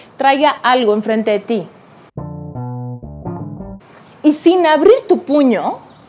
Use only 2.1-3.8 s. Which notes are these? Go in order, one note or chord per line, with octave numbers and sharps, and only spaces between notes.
F2 D3
B2
D2
G#2 C#3 F3
G#2 D3 E3 G#3
D1 G#1 G3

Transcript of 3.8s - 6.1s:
Y sin abrir tu puño,